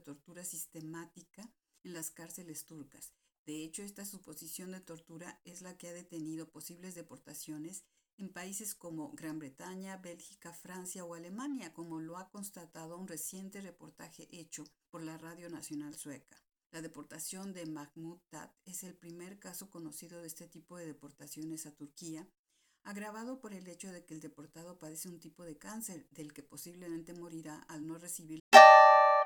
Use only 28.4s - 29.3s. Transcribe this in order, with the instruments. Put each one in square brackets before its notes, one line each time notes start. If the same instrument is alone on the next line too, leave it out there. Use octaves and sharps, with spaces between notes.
[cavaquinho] D5 D#5 G5 A5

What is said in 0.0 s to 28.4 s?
tortura sistemática en las cárceles turcas. De hecho, esta suposición de tortura es la que ha detenido posibles deportaciones en países como Gran Bretaña, Bélgica, Francia o Alemania, como lo ha constatado un reciente reportaje hecho por la Radio Nacional Sueca. La deportación de Mahmoud Tat es el primer caso conocido de este tipo de deportaciones a Turquía, agravado por el hecho de que el deportado padece un tipo de cáncer del que posiblemente morirá al no recibir